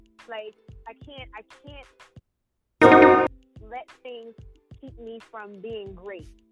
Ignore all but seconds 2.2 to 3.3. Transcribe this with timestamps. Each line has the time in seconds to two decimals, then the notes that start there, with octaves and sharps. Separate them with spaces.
2.81 F#2 F#3 C4 D#4 F#4 A#4
2.92 D#4
3.02 D#4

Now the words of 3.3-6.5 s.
let things keep me from being great.